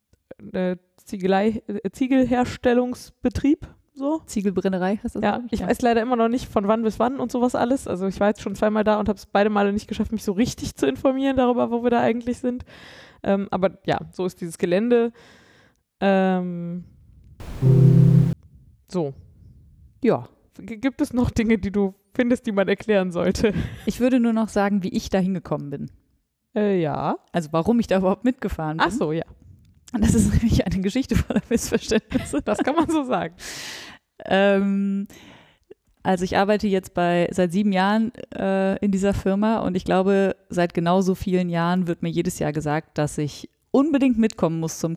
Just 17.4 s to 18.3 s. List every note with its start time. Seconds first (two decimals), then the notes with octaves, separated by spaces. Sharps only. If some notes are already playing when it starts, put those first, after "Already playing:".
17.62 C3
17.66 F3
17.69 E3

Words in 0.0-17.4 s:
äh, Ziegelei, äh, Ziegelherstellungsbetrieb. So. Ziegelbrennerei heißt das? Ja, ich weiß leider immer noch nicht, von wann bis wann und sowas alles. Also ich war jetzt schon zweimal da und habe es beide Male nicht geschafft, mich so richtig zu informieren darüber, wo wir da eigentlich sind. Ähm, aber ja, so ist dieses Gelände. Ähm,